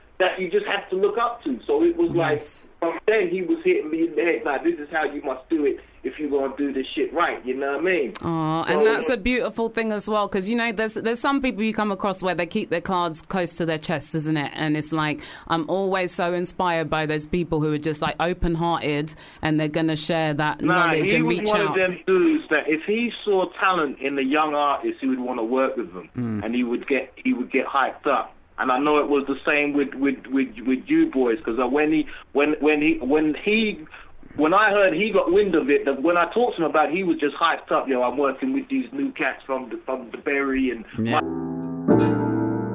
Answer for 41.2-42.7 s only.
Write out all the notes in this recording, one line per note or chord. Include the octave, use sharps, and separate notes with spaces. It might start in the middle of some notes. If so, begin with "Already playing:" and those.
Already playing: E2 C3
C2 A#2 A3 D4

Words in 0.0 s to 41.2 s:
that you just have to look up to. So it was like, from then he was hitting me in the head, like, this is how you must do it if you're going to do this shit right. You know what I mean? Aw, and So- that's a beautiful thing as well, because you know, there's there's some people you come across where they keep their cards close to their chest, isn't it? And it's like I'm always so inspired by those people who are just like open hearted and they're gonna share that Nah, knowledge he and was one out. of them dudes that if he saw talent in the young artist, he would want to work with them, Mm. and he would get he would get hyped up. And I know it was the same with with with, with you boys because uh, when he when when he when he when I heard he got wind of it, that when I talked to him about, it, he was just hyped up. You know, I'm working with these new cats from the from the Berry and Yeah.